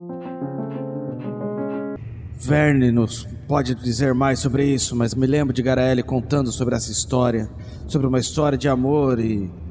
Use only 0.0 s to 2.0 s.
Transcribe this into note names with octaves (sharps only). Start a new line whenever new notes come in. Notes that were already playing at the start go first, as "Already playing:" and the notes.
Already playing: F3
C4
C4
C#3
A3
C4
D3
B2
G#3
G#3
C#4
C#4